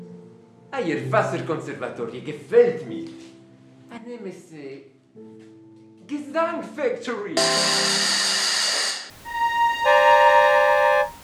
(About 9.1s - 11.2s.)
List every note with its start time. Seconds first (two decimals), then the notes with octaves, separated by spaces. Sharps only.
9.29 A#5
9.85 C5 D5 G#5